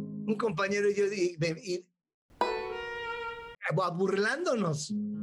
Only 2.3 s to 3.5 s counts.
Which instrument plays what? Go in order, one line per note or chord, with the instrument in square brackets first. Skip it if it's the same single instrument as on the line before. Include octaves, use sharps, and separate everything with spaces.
[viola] F#4 A4 [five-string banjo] B4
[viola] A#4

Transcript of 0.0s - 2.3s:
un compañero y yo, y, y,